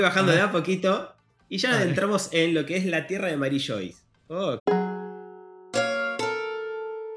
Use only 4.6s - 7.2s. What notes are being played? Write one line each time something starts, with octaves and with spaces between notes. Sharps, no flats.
F#3 G#4
A#3 C#5 F5
A4 A#4